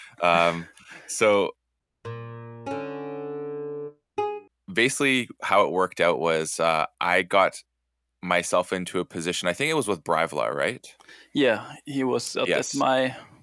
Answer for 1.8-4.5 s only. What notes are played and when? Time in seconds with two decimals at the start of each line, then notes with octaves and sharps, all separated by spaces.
2.05 A#2
2.66 D3 C#4
4.18 G#4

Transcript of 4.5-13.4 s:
basically how it worked out was uh, I got myself into a position. I think it was with Brilvar, right? Yeah, he was at, yes. at my